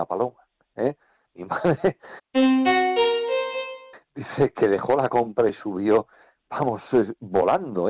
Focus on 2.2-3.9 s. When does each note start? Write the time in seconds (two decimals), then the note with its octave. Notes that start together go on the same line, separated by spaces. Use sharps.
2.35 C4
2.65 F#4
2.96 A#4
3.28 C5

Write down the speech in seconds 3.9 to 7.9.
dice que dejó la compra y subió, vamos, volando,